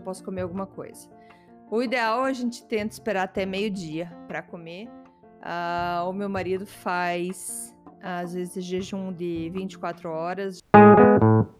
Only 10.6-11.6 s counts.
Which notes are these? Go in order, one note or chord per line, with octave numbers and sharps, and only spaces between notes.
A2 G#3 G#4
G#3 B3
A2